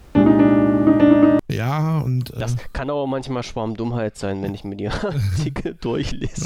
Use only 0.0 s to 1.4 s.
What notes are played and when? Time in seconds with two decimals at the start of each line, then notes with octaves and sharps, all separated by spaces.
0.15 C2 A#2 G#3 D4
0.26 D#4
0.39 D4
0.87 D#4
1.00 D4
1.11 D#4
1.23 D#4